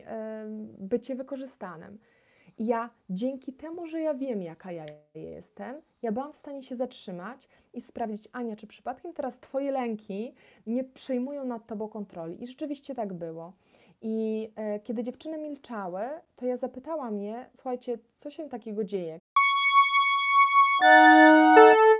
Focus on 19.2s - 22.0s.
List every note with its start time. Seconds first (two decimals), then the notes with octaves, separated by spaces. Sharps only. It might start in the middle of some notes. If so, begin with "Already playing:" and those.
19.36 C#6
20.82 D#4 F#5 A6
21.56 A4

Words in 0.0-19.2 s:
bycie wykorzystanym. ja dzięki temu, że ja wiem, jaka ja jestem, ja byłam w stanie się zatrzymać i sprawdzić, Ania, czy przypadkiem teraz Twoje lęki nie przejmują nad Tobą kontroli. I rzeczywiście tak było. I e, kiedy dziewczyny milczały, to ja zapytałam je, słuchajcie, co się takiego dzieje?